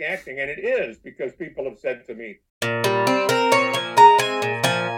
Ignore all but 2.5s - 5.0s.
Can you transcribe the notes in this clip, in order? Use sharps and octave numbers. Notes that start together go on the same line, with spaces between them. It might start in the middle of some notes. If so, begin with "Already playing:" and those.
A#2
G3
C4
C4 A#4
A#2 C#5
F3 G#5
G#3 A#5
C4 G#5
A#2
F3 G#5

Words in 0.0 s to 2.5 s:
acting, and it is because people have said to me,